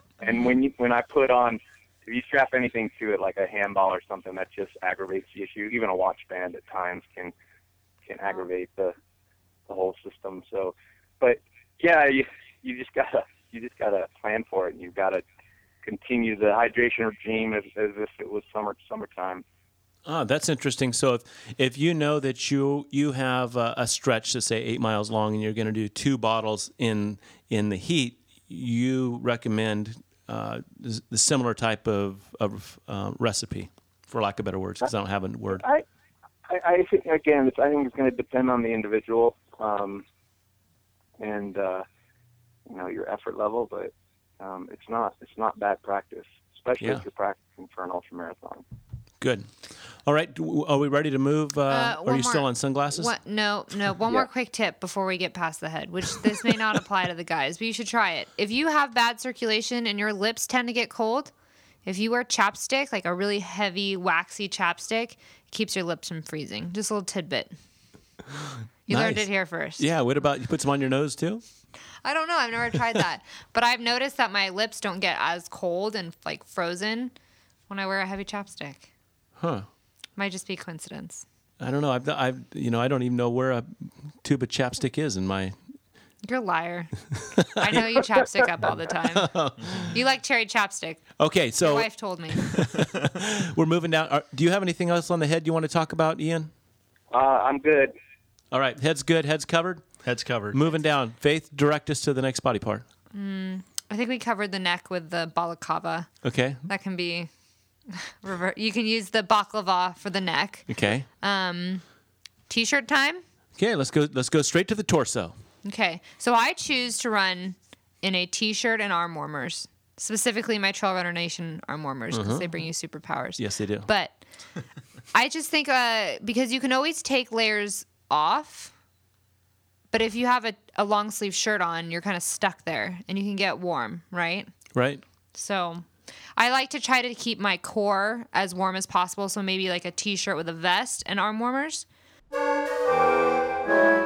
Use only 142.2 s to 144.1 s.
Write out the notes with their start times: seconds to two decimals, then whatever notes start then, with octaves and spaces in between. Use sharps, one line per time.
142.33 D4 B4 C#5
142.66 B4 D#5
142.86 E2 E3 A#4 C5 G5 D6
143.33 G5
143.66 F#3 G#3 A3 E4 C#5 G#6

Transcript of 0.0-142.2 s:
And when you when I put on if you strap anything to it like a handball or something, that just aggravates the issue. Even a watch band at times can can aggravate the the whole system. So, but yeah, you you just gotta you just gotta plan for it, and you've gotta continue the hydration regime as, as if it was summer summertime. Ah, that's interesting. So if if you know that you you have a, a stretch to say eight miles long and you're going to do two bottles in in the heat, you recommend uh, the the similar type of of uh, recipe, for lack of better words, because I don't have a word. I I, I think again, it's, I think it's going to depend on the individual um, and uh, you know your effort level, but um, it's not it's not bad practice, especially Yeah. if you're practicing for an ultra marathon. Good. All right, are we ready to move? Uh, Uh, are one you still more- on sunglasses? What? No, no. One more quick tip before we get past the head, which this may not apply to the guys, but you should try it. If you have bad circulation and your lips tend to get cold, if you wear chapstick, like a really heavy, waxy chapstick, it keeps your lips from freezing. Just a little tidbit. You learned it here first. Yeah. What about you put some on your nose too? I don't know. I've never tried that, but I've noticed that my lips don't get as cold and like frozen when I wear a heavy chapstick. Huh. Might just be coincidence. I don't know. I've, I've, you know, I don't even know where a tube of chapstick is in my. You're a liar. I know you chapstick up all the time. You like cherry chapstick. Okay, Your so wife told me. we're moving down. Are, do you have anything else on the head you want to talk about, Ian? Uh, I'm good. All right, head's good. Head's covered. heads covered Moving down. Faith, direct us to the next body part. I think we covered the neck with the balaclava. Okay. That can be. Revert. You can use the baklava for the neck. Okay. Um, t-shirt time. Okay. Let's go. Let's go straight to the torso. Okay, so I choose to run in a t-shirt and arm warmers, specifically my Trail Runner Nation arm warmers because they bring you superpowers. Yes, they do. But I just think uh, because you can always take layers off, but if you have a, a long sleeve shirt on, you're kind of stuck there and you can get warm, right? Right. So I like to try to keep my core as warm as possible. So maybe like a t shirt with a vest and arm warmers.